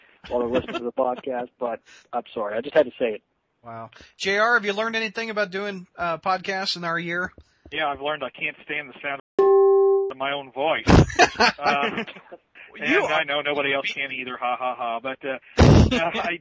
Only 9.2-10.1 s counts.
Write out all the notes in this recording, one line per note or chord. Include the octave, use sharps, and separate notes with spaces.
G4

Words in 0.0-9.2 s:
while they're listening to the podcast, but I'm sorry. I just had to say it. Wow. JR, have you learned anything about doing uh, podcasts in our year? yeah I've learned I can't stand the sound